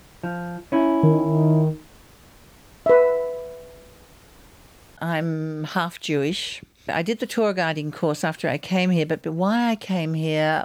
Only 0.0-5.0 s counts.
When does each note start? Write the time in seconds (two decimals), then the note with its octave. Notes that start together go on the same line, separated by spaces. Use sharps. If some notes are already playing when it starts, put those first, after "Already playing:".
0.23 F3
0.72 C#4 E4
1.03 D#3
2.86 B4 E5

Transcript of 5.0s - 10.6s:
I'm half Jewish. I did the tour guiding course after I came here, but why I came here